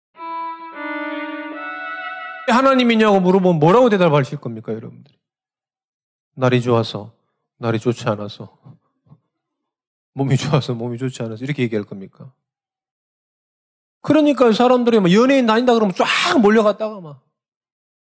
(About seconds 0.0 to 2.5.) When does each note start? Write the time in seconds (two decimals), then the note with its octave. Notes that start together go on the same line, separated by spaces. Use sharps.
0.17 E4
0.73 D4 D#4
1.55 E5 F#5